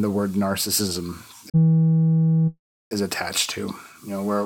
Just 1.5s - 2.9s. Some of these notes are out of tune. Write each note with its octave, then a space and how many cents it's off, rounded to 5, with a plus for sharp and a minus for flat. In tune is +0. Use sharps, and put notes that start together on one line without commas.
E3 -35